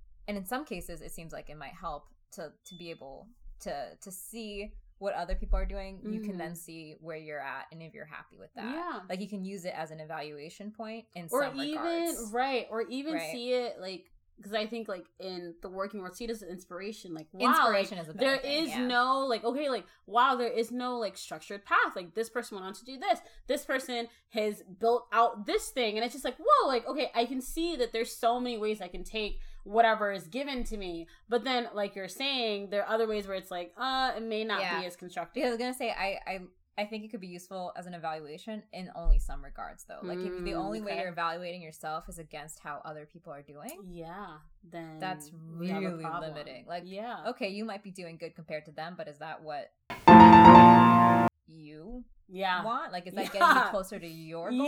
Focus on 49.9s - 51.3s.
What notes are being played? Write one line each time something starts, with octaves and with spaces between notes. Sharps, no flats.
A2 F3 A5
A#5
A5
A#2 F3 A#5
A5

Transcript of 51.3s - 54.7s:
you yeah want? Like is that getting you closer to your goals?